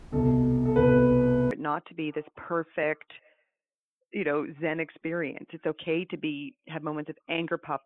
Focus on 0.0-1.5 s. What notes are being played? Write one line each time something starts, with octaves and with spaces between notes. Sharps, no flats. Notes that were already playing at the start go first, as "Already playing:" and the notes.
C2 B2 A4
A4
C2 B2 B4